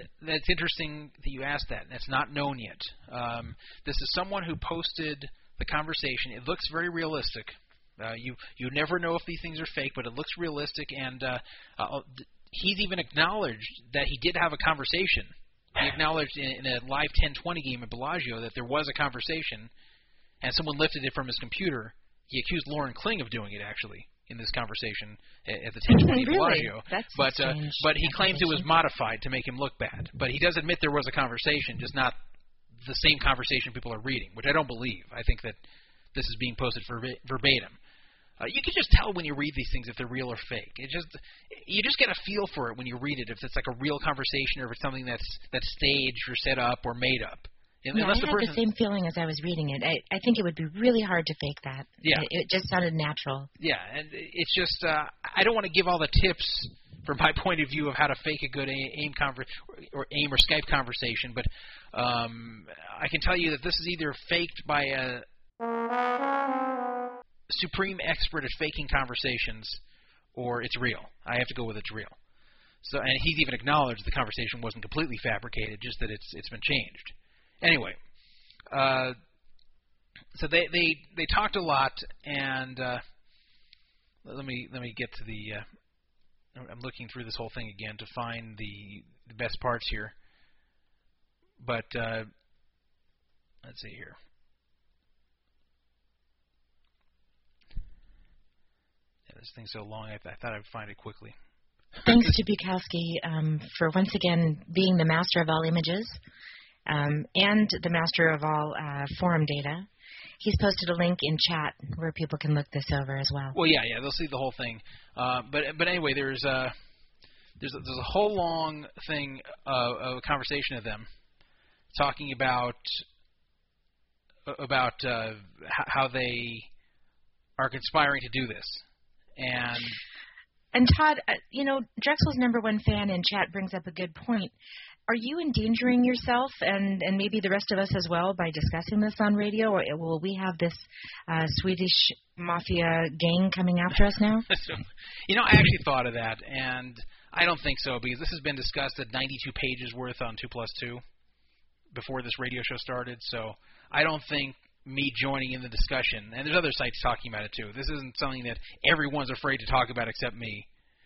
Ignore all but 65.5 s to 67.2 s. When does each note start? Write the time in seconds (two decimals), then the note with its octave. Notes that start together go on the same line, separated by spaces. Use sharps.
65.60 A#3
65.90 B3
66.19 C#4
66.47 C4
66.76 B3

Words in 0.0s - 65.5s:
That's interesting that you asked that. That's not known yet. Um, this is someone who posted the conversation. It looks very realistic. Uh, you you never know if these things are fake, but it looks realistic. And uh, uh, he's even acknowledged that he did have a conversation. He acknowledged in, in a live 10-20 game at Bellagio that there was a conversation, and someone lifted it from his computer. He accused Lauren Kling of doing it actually in this conversation at, the 1020 really? Bellagio. That's but uh, but he claims it was modified to make him look bad. But he does admit there was a conversation, just not the same conversation people are reading, which I don't believe. I think that this is being posted verbatim. Uh, you can just tell when you read these things if they're real or fake. It just you just get a feel for it when you read it if it's like a real conversation or if it's something that's that's staged or set up or made up. Yeah, I had the, the same feeling as I was reading it. I, I think it would be really hard to fake that. Yeah, it, it just sounded natural. Yeah, and it's just uh, I don't want to give all the tips from my point of view of how to fake a good AIM conver- or, or AIM or Skype conversation, but um, I can tell you that this is either faked by a